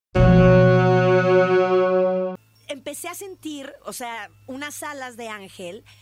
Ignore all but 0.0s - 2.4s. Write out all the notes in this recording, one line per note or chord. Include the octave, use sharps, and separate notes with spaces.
B2 F3 F#3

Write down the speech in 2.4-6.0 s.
empecé a sentir, o sea, unas alas de ángel